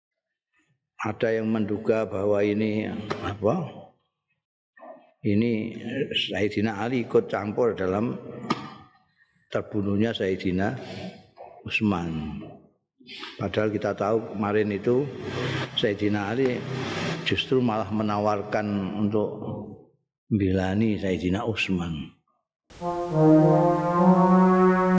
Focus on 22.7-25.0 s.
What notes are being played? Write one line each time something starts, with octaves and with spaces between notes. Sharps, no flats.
F3
D#3
F3
F#3